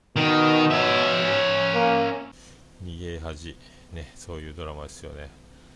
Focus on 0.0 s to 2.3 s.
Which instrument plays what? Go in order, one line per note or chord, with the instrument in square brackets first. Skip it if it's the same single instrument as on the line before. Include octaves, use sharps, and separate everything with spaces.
[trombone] B2 [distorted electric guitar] D#3
[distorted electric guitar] C#4 E5
[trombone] A#3